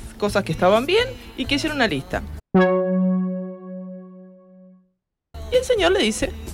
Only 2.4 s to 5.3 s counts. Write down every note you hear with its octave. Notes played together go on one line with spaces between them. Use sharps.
F#3 C#5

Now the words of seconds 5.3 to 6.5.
Y el señor le dice